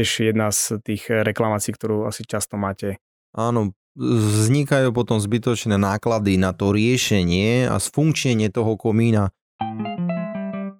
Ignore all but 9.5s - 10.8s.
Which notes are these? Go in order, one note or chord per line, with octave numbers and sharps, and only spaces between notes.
A2 G5
G#3
F5
F3
E5
G#3
G3
G3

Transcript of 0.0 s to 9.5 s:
tiež jedna z tých reklamácií, ktorú asi často máte. Áno, vznikajú potom zbytočné náklady na to riešenie a sfunkčenie toho komína.